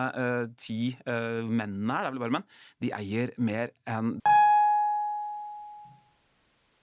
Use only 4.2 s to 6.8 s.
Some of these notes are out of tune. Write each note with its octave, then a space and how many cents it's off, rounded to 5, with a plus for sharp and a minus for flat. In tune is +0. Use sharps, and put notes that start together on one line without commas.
G#5 +10